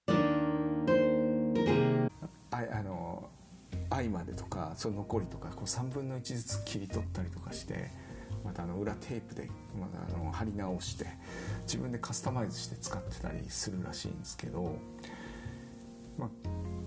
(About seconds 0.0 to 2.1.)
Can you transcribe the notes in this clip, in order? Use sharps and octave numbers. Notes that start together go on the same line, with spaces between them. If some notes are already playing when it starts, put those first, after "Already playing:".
D#2 D#3 A#3 D4 D5
C5
A#4
C3 D#3 G3 A#3 G#4